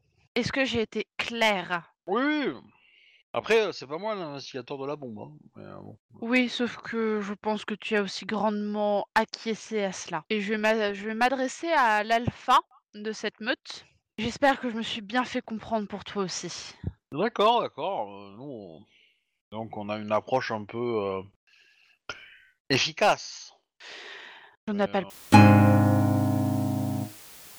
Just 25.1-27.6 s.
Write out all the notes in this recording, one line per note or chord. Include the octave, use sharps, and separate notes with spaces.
G#2 C3 D4 C5 G#5